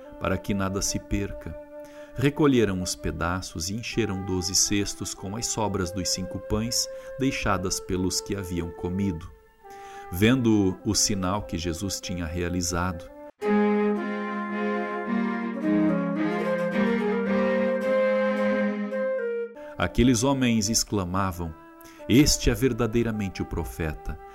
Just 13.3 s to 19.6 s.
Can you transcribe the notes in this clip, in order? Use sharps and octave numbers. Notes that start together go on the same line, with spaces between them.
G#3 C4 G#4
G#3 C4 F4
G#3 C4
G3 A#3
C#4
F3 G#3 D#4
C#4
F3 G#3 D#4
F4
A#4
C5
C5
G3 A#3 C5
A#4
G#4
A#4
G3 A#3 C5
G#3 C4 C5
C5
C5
A#4